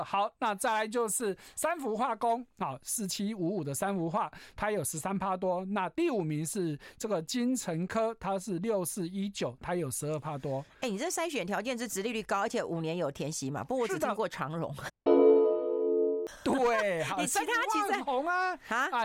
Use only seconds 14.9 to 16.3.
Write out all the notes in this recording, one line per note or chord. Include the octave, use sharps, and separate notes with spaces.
C#4 F4 A4 B4 D#5